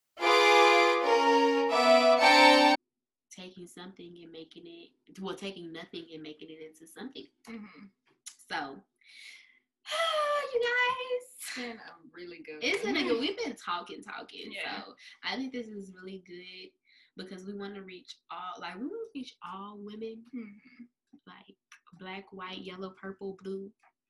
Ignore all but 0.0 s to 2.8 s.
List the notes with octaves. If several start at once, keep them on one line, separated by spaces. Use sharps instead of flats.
F4 G#4 B4 D6 D7
C#4 A#4
B3 E5 D6
C4 D4 G5 A5 A#5 C#7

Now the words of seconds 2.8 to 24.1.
taking something and making it, well, taking nothing and making it into something. Mhm. So, you guys, And I'm really good. it's been a good. We've been talking, talking. Yeah. So, I think this is really good because we want to reach all, like, we want to reach all women, Mhm. like black, white, yellow, purple, blue,